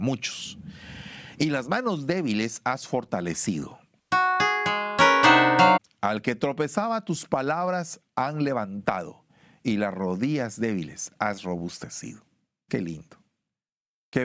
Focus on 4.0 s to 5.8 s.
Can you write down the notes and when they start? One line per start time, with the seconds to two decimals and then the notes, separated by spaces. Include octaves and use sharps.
4.12 F#4
4.40 G#4
4.66 G#3
4.99 C#4 A#4 B4
5.23 C3 D4 D#4 C5 E5 F#5
5.59 F#3 F5